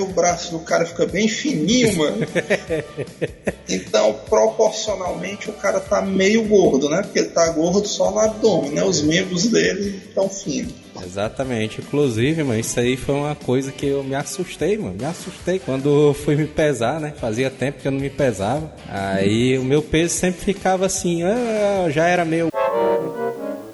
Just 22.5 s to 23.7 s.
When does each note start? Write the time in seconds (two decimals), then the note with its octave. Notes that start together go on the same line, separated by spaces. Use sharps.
22.55 G#4 C5 C#5 E5 A5
22.71 E3 F#3 G3 A#4 D5
22.95 F#2 C3 E3
23.13 C3 A#3 B4
23.36 D3 G#3 C#4
23.52 A2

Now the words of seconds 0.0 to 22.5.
o braço do cara fica bem fininho, mano. Então, proporcionalmente, o cara tá meio gordo, né? Porque ele tá gordo só no abdômen, né? Os membros dele estão finos. Exatamente. Inclusive, mano, isso aí foi uma coisa que eu me assustei, mano. Me assustei quando fui me pesar, né? Fazia tempo que eu não me pesava. Aí o meu peso sempre ficava assim, ah, já era meio